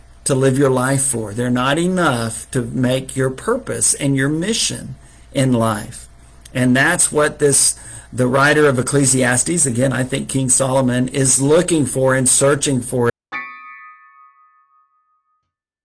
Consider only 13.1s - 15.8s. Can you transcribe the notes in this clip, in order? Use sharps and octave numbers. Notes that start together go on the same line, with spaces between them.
C#6 D#6 A6 B6 C#7 D7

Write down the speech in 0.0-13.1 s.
to live your life for. They're not enough to make your purpose and your mission in life. And that's what this the writer of Ecclesiastes, again, I think King Solomon is looking for and searching for,